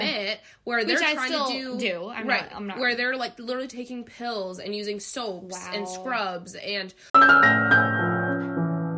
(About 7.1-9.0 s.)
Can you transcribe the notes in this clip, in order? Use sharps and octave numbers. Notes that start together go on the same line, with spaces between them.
C#4 E6
G6
F6
A2 A#6
A2 G6
F3
C#4
E3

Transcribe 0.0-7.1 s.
mitt where they're trying to do, do. I'm right. not- I'm not- where they're like literally taking pills and using soaps and scrubs and